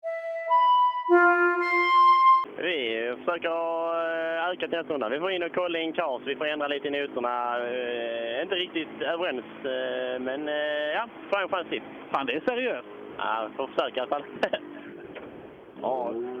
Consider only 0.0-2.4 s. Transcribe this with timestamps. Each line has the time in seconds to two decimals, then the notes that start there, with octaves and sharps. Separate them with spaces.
0.04 E5
0.50 B5
1.09 F4
1.59 C6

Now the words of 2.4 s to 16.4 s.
Vi försöker eh, öka runda. Vi får in och kolla in kars, vi får ändra lite i noterna. Eh, inte riktigt överens, eh, men eh, ja, får en chans till. Fan, det är seriöst. Ja, får försöka i alla fall. Ja,